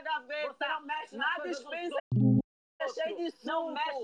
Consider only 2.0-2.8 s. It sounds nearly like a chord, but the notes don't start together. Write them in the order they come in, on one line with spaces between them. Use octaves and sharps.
B2 G#3 C4